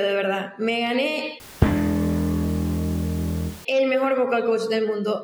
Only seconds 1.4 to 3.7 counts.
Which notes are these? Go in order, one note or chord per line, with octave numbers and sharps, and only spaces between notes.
E2 G#3 C4 D4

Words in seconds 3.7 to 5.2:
el mejor vocal coach del mundo.